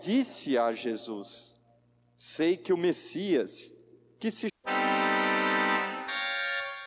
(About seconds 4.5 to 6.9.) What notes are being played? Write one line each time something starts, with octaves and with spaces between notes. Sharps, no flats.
G3 B3 C4 D#4 G4 A4
C#5 F5 G5 A6 A#6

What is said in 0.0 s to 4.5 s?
disse a Jesus: Sei que o Messias, que se